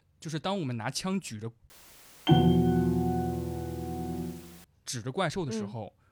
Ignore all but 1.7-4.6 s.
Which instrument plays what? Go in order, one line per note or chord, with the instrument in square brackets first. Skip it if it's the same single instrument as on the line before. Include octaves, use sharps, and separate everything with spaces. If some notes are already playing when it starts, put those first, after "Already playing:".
[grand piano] E2 B2 F3 F#5 G7